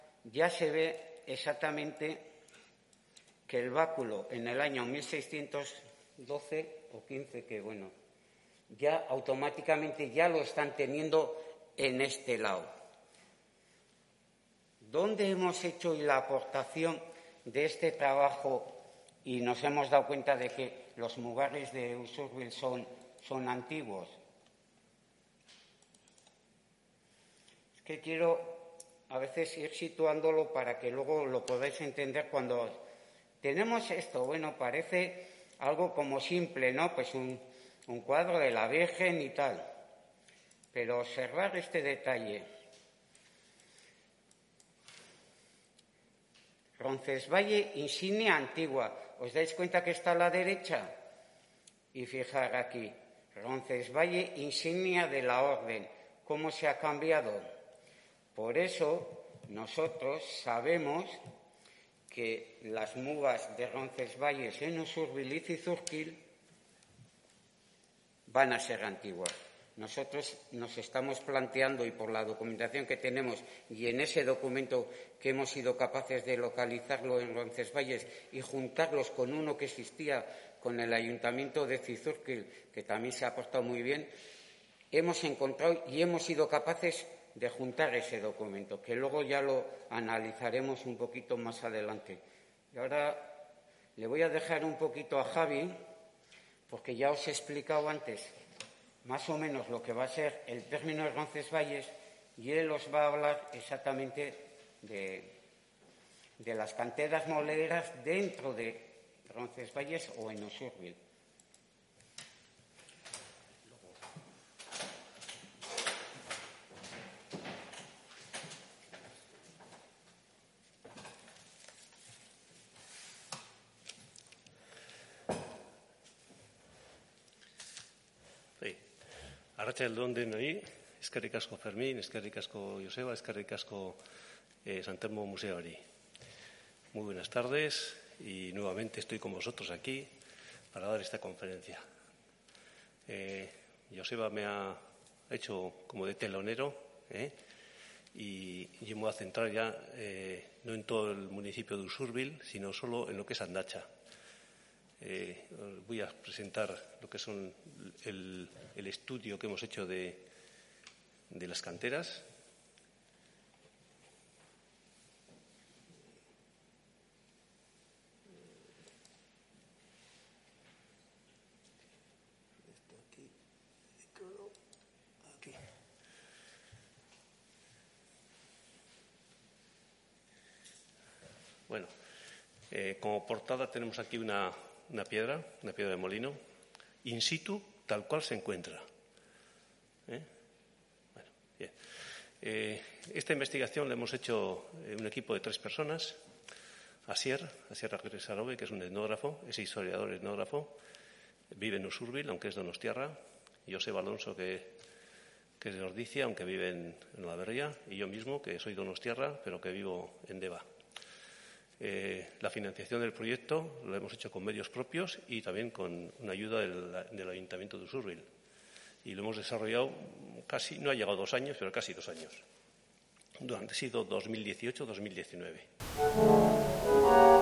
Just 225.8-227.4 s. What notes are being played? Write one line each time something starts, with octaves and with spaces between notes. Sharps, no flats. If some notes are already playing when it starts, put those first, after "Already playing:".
B2 A4 F#5
D3 F3 G#3 A3
F#3
D2 G#2 C#3 G#4 B4
A#3 G4 C#5 F#5 A#5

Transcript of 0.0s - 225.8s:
ya se ve exactamente que el báculo en el año 1612 o 15, que bueno, ya automáticamente ya lo están teniendo en este lado. ¿Dónde hemos hecho la aportación de este trabajo y nos hemos dado cuenta de que los mugares de Usurbil son son antiguos. Es que quiero a veces ir situándolo para que luego lo podáis entender cuando tenemos esto. Bueno, parece algo como simple, ¿no? Pues un, un cuadro de la Virgen y tal. Pero observar este detalle. Roncesvalle, insignia antigua. ¿Os dais cuenta que está a la derecha? Y fijar aquí, Roncesvalle, insignia de la orden. ¿Cómo se ha cambiado? Por eso nosotros sabemos que las mugas de Roncesvalles en Usurbiliz y Zurquil van a ser antiguas. Nosotros nos estamos planteando, y por la documentación que tenemos, y en ese documento que hemos sido capaces de localizarlo en Roncesvalles y juntarlos con uno que existía con el Ayuntamiento de Cizurquil, que también se ha portado muy bien, hemos encontrado y hemos sido capaces de juntar ese documento, que luego ya lo analizaremos un poquito más adelante. Y ahora le voy a dejar un poquito a Javi, porque ya os he explicado antes más o menos lo que va a ser el término de Roncesvalles y él os va a hablar exactamente de, de las canteras moleras dentro de Roncesvalles o en Usurbil. Joseba, eh, Santermo. Muy buenas tardes y nuevamente estoy con vosotros aquí para dar esta conferencia. Eh, Joseba me ha hecho como de telonero ¿eh? y yo me voy a centrar ya eh, no en todo el municipio de Usurbil, sino solo en lo que es Andacha. Eh, voy a presentar lo que son el, estudio que hemos hecho de, de las canteras. Bueno, eh, como portada tenemos aquí una, una piedra, una piedra de molino, in situ, tal cual se encuentra. ¿Eh? Bueno, bien. Eh, esta investigación la hemos hecho un equipo de tres personas. Asier, Asier Sarobe, que es un etnógrafo, es historiador etnógrafo, vive en Usurbil, aunque es donostiarra. José Alonso, que, que es de Ordicia, aunque vive en, en La. Y yo mismo, que soy donostiarra, pero que vivo en Deva. Eh, la financiación del proyecto lo hemos hecho con medios propios y también con una ayuda del, Ayuntamiento de Usurbil. Y lo hemos desarrollado casi, no ha llegado dos años, pero casi dos años. Durante ha sido 2018-2019.